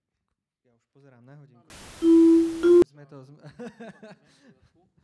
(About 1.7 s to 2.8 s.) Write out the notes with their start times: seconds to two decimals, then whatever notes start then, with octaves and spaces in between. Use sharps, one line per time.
2.02 E4
2.63 F4